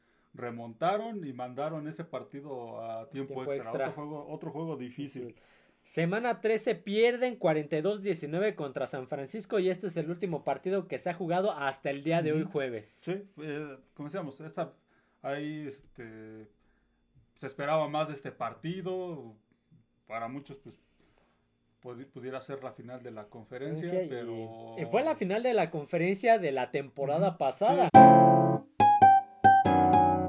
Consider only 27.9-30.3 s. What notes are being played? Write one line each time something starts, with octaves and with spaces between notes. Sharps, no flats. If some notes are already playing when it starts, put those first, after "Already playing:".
C#3 F3 A3 C4 E4 G5
G#5
G5
G5
F#2 D#3 F#3 B3 D4 G#5
G#5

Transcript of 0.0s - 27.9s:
Remontaron y mandaron ese partido a tiempo, Tiempo extra. extra. Otro juego, otro juego difícil. Semana 13 pierden 42-19 contra San Francisco y este es el último partido que se ha jugado hasta el día de hoy jueves. Sí, eh, como decíamos, esta, ahí este, se esperaba más de este partido. Para muchos, pues, pudiera ser la final de la conferencia, Y- pero... y fue la final de la conferencia de la temporada pasada.